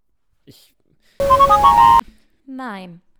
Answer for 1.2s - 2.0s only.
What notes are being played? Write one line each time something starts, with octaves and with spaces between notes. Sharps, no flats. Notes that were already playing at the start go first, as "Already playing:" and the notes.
Already playing: C#5
C6
C#6
G#5 D#6
A#5 C#6
A#5 C6